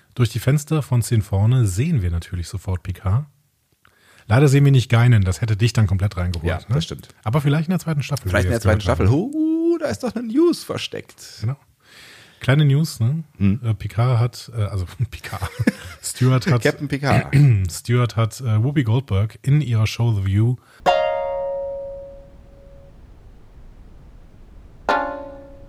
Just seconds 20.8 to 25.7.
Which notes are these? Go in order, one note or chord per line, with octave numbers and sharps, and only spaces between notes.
C#5 D#5 F5 A#5
C#4 D4 F4